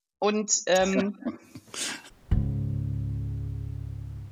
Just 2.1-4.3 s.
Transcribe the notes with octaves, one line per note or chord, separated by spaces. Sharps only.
C#2 G#2